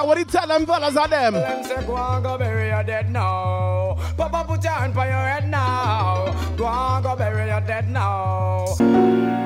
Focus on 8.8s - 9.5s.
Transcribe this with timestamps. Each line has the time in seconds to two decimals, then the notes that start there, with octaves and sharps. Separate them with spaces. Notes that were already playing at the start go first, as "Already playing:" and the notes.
Already playing: A#2 F3 A#3 C#4 F4
8.94 F#4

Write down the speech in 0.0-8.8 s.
What he tell them fellas are them? Them say go and go bury your dead now. Papa put your hand for your head now. Go and go bury your dead now.